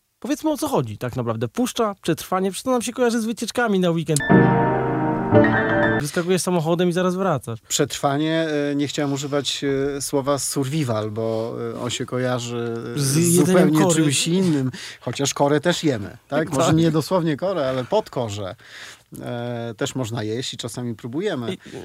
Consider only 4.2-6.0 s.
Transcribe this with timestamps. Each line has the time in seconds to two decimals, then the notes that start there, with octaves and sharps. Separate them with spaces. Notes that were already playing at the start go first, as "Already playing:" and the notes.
Already playing: A6
4.30 C2 C3 D#3 F#3 A#3
5.32 A#1 A2 A3 D4
5.44 A#6
5.53 G6
5.56 A6
5.69 G6
5.83 A6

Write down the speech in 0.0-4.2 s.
powiedzmy o co chodzi tak naprawdę. Puszcza, przetrwanie, przecież to nam się kojarzy z wycieczkami na weekend.